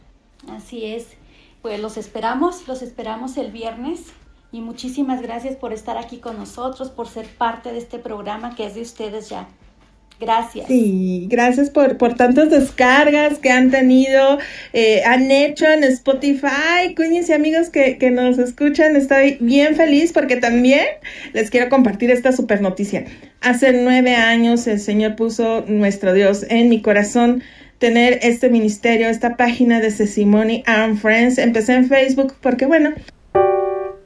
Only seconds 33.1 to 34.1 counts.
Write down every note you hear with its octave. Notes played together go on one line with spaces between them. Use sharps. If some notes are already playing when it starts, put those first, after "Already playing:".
F#4 G4 D5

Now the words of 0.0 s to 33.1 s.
Así es. Pues los esperamos, los esperamos el viernes. Y muchísimas gracias por estar aquí con nosotros, por ser parte de este programa que es de ustedes ya. Gracias. Sí, gracias por, por tantas descargas que han tenido, eh, han hecho en Spotify. Cuñis y amigos que, que nos escuchan, estoy bien feliz porque también les quiero compartir esta super noticia. Hace nueve años el Señor puso nuestro Dios en mi corazón tener este ministerio, esta página de Sesimony and Friends. Empecé en Facebook porque, bueno,